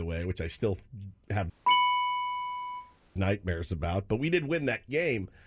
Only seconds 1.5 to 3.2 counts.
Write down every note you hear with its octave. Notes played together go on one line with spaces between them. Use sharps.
B5 C#7 F#7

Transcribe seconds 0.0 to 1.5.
way, which I still have